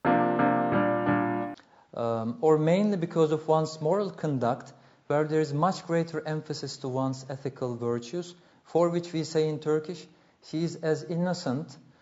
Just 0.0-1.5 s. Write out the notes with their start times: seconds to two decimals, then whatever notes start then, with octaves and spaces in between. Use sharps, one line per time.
0.05 C3 F3 A#3 D4
0.39 C3 F3 A#3 D4
0.72 A#2 G3 D4
1.06 A#2 G3 D4